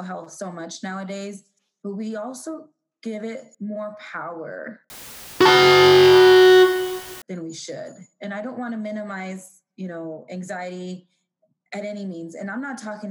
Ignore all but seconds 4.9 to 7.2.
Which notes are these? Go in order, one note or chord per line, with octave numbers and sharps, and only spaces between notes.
F#4 A5